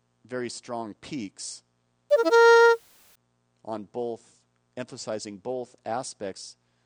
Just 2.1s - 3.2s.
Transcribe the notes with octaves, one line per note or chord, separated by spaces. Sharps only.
D5
A#4
E4
A#4